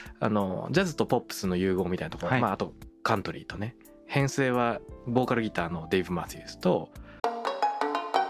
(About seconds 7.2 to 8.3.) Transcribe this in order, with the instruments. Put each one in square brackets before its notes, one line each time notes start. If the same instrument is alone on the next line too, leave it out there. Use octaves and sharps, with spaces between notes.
[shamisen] A#3
G3 C#5
G#5
D3
F4
F#3 G5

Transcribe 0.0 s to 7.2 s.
あのジャズとポップスの融合みたいなところ、はい。まあ、あとカントリーとね。編成はボーカルギターのデイブ・マティーズと